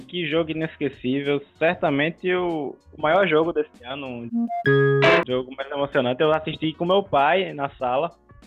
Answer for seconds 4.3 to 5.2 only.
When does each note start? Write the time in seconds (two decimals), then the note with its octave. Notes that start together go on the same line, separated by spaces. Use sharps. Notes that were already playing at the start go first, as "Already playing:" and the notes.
4.31 A#3
4.49 F5
4.66 C#3 G#4 G#6
5.04 F3 E4